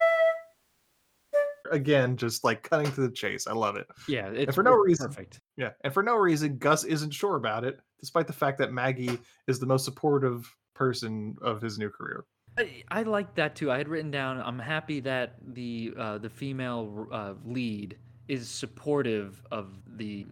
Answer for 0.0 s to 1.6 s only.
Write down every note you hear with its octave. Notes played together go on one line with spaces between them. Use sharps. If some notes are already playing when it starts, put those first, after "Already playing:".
Already playing: E5
D5